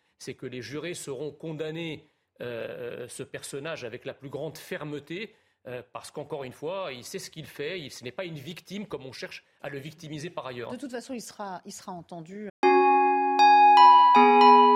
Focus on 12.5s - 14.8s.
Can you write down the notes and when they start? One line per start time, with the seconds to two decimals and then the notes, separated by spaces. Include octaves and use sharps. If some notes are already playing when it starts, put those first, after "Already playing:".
12.63 C#4 F#4 G#5
13.39 G#5
13.77 B5
14.15 B3 G#4 G#5
14.41 B5